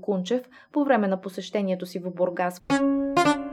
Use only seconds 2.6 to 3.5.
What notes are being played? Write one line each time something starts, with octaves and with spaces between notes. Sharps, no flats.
C#4
F4
D4